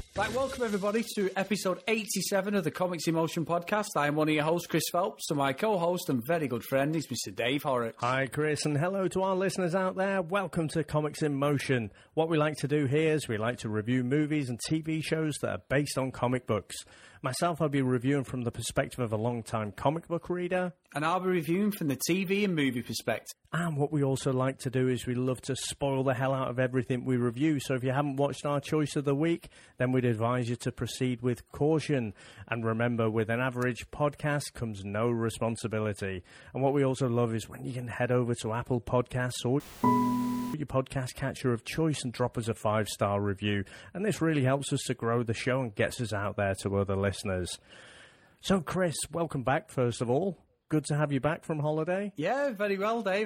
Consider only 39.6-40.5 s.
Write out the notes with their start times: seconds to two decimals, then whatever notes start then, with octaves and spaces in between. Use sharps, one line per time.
39.83 B2 G#3 B3 B5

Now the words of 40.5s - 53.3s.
your podcast catcher of choice and drop us a five star review. And this really helps us to grow the show and gets us out there to other listeners. So, Chris, welcome back, first of all. Good to have you back from holiday. Yeah, very well, Dave.